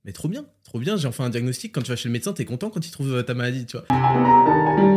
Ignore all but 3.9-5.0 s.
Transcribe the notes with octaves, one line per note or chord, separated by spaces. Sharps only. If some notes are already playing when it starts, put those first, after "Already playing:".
Already playing: C3 G#5
G#5
B3
A#5
D#3 A5
G#5
G3